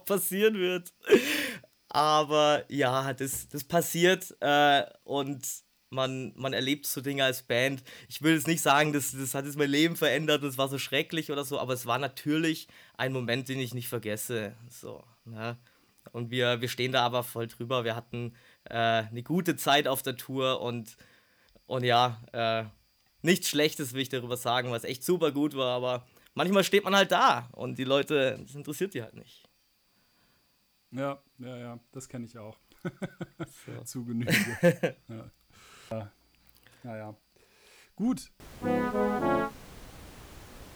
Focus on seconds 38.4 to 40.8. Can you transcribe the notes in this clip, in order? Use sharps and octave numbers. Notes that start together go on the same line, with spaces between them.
G#2 F3 G#3 B3
G#3 B3
F2 D3 F3 A3 C#4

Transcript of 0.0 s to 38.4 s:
passieren wird. Aber ja, das, das passiert äh, und man, man erlebt so Dinge als Band. Ich will jetzt nicht sagen, das, das hat jetzt mein Leben verändert, das war so schrecklich oder so, aber es war natürlich ein Moment, den ich nicht vergesse. So, ne? Und wir, wir stehen da aber voll drüber. Wir hatten äh, eine gute Zeit auf der Tour und, und ja, äh, nichts Schlechtes will ich darüber sagen, was echt super gut war, aber manchmal steht man halt da und die Leute, das interessiert die halt nicht. Ja, ja, ja, das kenne ich auch. So. Zu Genüge. ja. Ja, naja. Gut,